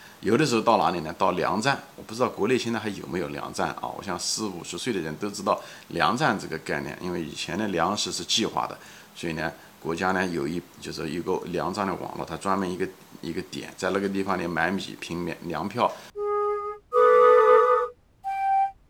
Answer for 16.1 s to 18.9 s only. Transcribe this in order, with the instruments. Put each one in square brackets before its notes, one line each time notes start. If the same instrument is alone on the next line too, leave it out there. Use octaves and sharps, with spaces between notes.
[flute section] G#4
A4 B4 D6 D#6
G5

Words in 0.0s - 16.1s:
有的时候到哪里呢？到粮站。我不知道国内现在还有没有粮站啊？我想四五十岁的人都知道粮站这个概念，因为以前的粮食是计划的，所以呢，国家呢有一就是一个粮站的网络，它专门一个一个点，在那个地方呢买米平粮粮票，